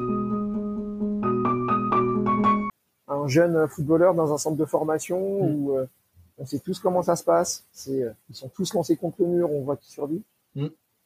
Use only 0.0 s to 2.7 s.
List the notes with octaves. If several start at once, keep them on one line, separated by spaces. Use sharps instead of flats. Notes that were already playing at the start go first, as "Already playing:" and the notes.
Already playing: B2 D#6
G#3
G#3
G#3
G#3
G#3
B2 D#6
B2 D6
G#3 D#6
B2 D6
G#3
C#6
G#3
C#6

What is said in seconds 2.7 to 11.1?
un jeune footballeur dans un centre de formation où on sait tous comment ça se passe. C'est ils sont tous lancés contre le mur, on voit qui survit.